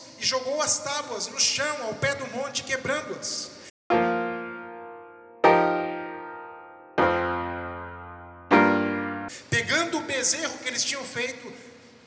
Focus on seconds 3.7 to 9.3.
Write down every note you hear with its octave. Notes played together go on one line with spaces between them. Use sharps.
F3 A#3 F4
F3 D#4 G4 A#4
F2 F3 C4
G2 G3 A#3 F4 A#4